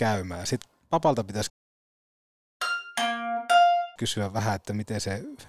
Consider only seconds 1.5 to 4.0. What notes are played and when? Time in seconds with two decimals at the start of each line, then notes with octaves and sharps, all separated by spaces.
2.61 F6
2.97 A#3
3.50 F5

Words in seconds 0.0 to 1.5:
käymään. Sitten papalta pitäisi